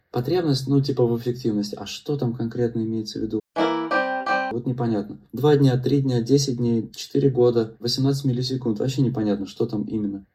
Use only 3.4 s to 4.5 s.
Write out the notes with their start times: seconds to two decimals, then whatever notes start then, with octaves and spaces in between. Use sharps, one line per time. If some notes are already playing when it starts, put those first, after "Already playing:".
3.56 E3 A#3 E4 A#4
3.91 G3 C4 G4
4.26 G3 C4 G4